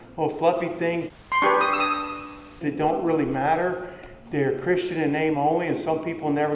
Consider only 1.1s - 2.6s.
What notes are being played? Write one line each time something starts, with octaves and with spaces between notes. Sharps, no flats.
C6
D4 G4 B4 C#6
D#6
E6
D#6